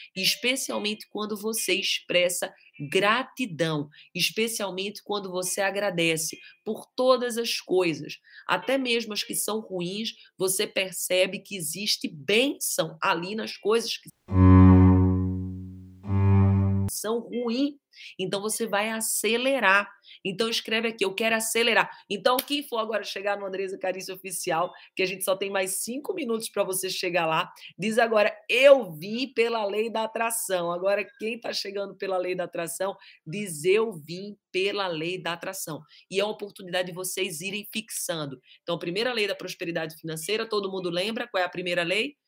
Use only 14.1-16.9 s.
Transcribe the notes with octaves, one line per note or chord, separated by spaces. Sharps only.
F#2
G2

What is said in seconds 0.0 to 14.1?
especialmente quando você expressa gratidão, especialmente quando você agradece por todas as coisas, até mesmo as que são ruins, você percebe que existe bênção ali nas coisas que